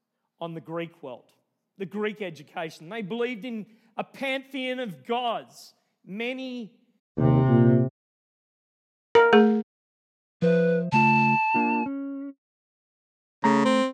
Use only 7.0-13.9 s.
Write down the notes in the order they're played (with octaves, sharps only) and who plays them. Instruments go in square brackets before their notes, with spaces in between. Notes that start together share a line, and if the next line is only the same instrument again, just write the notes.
[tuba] D#2 [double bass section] C3
[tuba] A#2
[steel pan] A#4
[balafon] A3 G#4
[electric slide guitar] F3 C5 E5 [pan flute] B4
[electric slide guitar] C#3 A3 F4 [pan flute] A5
[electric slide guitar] A#3 D4 F4
C#4
[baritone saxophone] C#3 [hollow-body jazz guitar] A3 A#5
[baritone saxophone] C4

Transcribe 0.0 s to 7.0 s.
on the Greek world, the Greek education, they believed in a pantheon of gods, many,